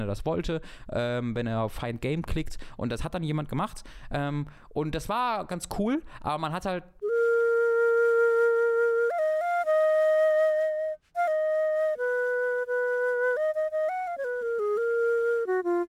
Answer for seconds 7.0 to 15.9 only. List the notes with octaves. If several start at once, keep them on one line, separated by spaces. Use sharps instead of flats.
G#4
A#4
F5
D#5
F5
D#5
F5
D#5
B4
B4
D#5
D#5
D#5
F#5
F5
C#5
B4
A#4
G#4
A#4
F#4
F4